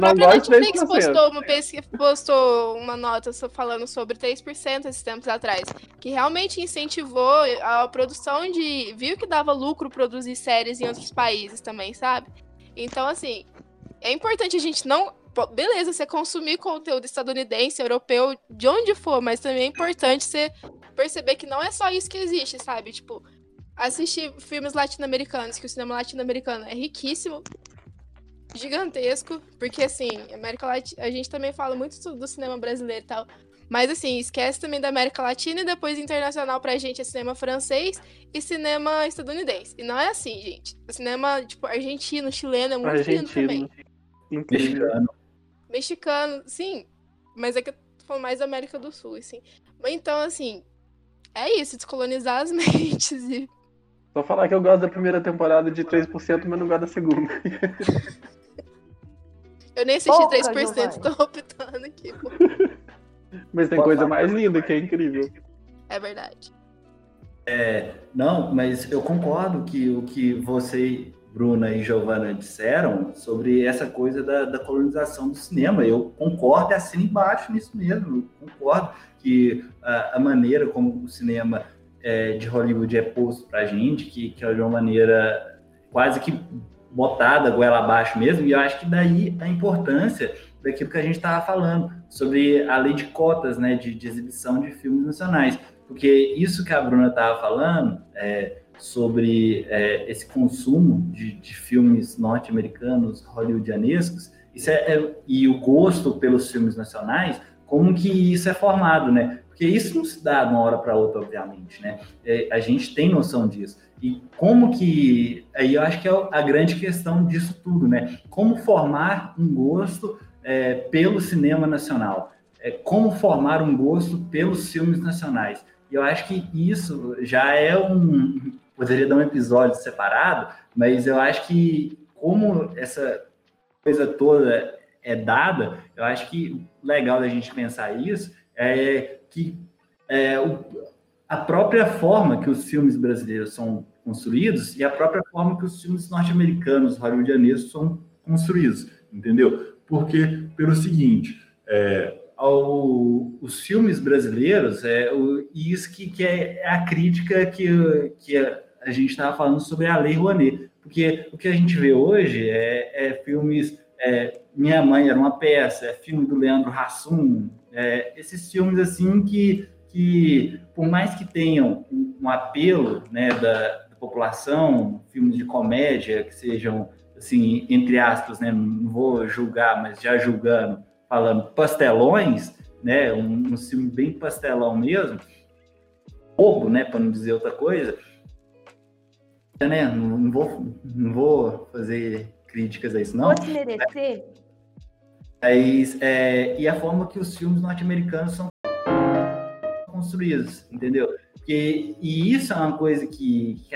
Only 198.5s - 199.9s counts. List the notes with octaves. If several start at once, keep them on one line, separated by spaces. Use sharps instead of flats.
D5
F2 C#3 E3 C5
D#5
D#5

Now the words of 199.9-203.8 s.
construídos, entendeu? E, e isso é uma coisa que,